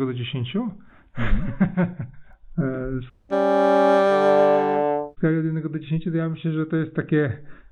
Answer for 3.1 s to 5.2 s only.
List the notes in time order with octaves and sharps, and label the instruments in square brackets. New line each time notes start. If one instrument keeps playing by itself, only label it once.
[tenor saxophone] G3 [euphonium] C#4
[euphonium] D3